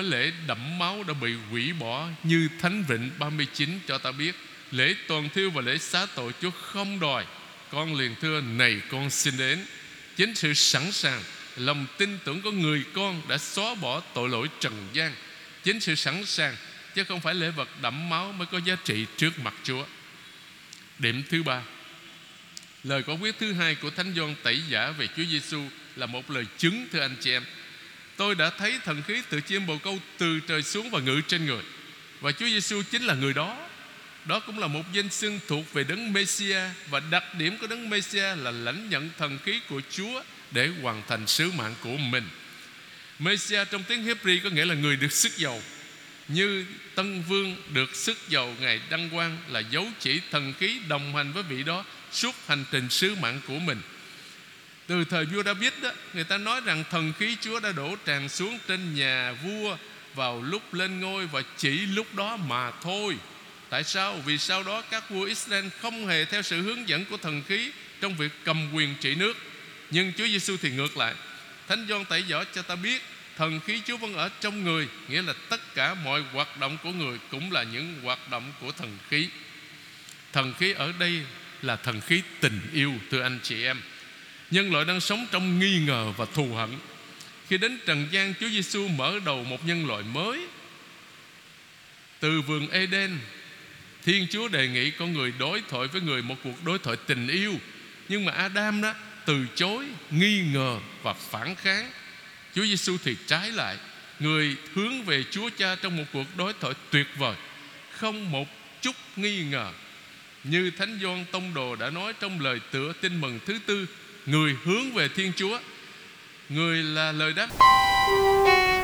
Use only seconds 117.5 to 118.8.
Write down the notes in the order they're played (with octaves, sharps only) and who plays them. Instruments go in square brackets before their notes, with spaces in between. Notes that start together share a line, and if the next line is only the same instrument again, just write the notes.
[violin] G5 B5 [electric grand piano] C6
[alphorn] G4
[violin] F#4